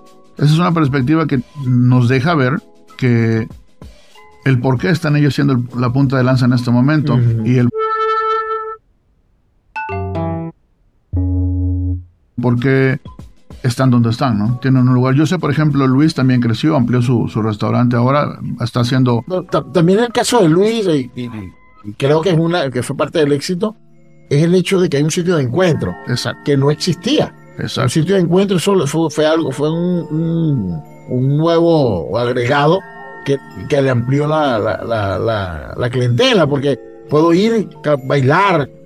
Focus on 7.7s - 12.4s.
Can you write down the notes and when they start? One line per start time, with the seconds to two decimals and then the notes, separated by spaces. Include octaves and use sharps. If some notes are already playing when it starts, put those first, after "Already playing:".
7.72 A4
9.76 A5 F#6
9.89 F#2 G4 F5
10.15 E3
11.13 F2 C#4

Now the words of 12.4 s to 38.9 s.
por qué están donde están, ¿no? Tienen un lugar. Yo sé, por ejemplo, Luis también creció, amplió su, restaurante, ahora está haciendo... también el caso de Luis, y, creo que es una que fue parte del éxito, es el hecho de que hay un sitio de encuentro que no existía. Exacto. Un sitio de encuentro solo fue, algo, fue un, nuevo agregado que, que le amplió la, la, la clientela, porque puedo ir a bailar,